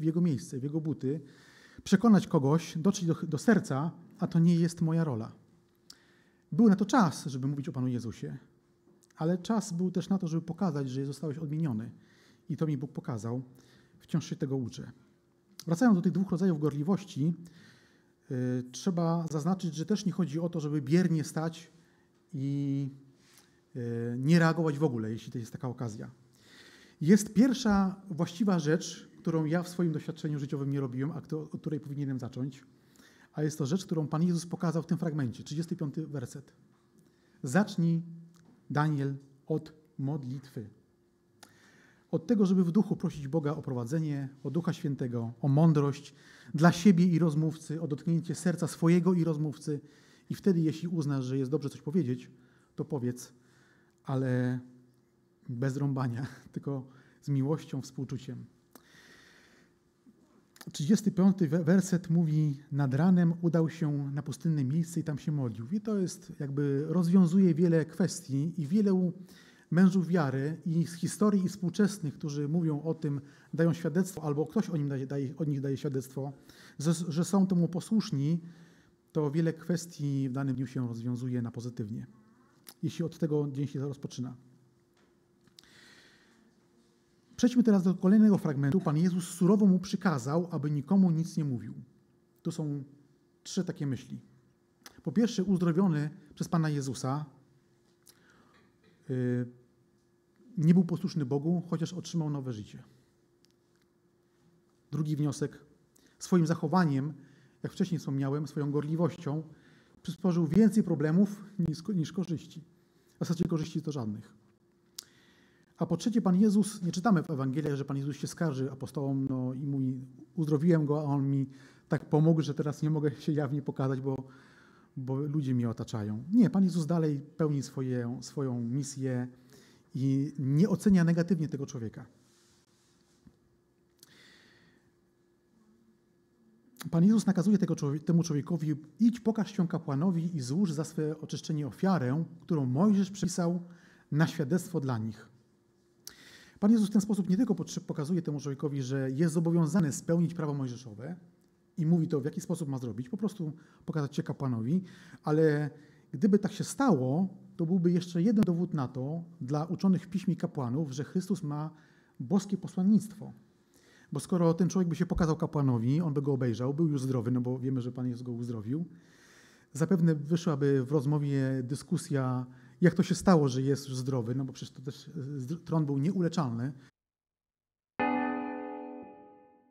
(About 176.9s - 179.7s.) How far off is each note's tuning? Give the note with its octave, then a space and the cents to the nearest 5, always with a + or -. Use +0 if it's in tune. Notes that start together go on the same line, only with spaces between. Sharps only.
B3 +30 D4 +0 G#4 +0